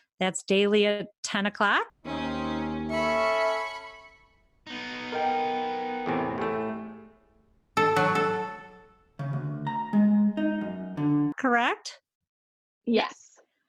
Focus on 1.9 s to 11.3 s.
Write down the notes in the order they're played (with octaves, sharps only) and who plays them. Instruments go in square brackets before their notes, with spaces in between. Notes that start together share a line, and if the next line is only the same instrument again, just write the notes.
[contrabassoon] D#2 [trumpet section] C4 D#4 [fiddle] C#4
[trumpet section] C#4 A4 [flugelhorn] E5 [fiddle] B5 C#6
[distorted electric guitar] B3 D#4
[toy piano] A4 D#5 F#5 [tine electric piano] A#4 G5
[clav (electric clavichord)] E2 A2 C3 [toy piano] G#4 G#5
[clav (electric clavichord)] A2 A3 [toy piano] G4 G#5 E6
[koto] A4
F#3
A4
[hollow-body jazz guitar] C#3
D2
A#5
G#3
D#4
F#2
D3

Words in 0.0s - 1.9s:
that's daily at ten o'clock.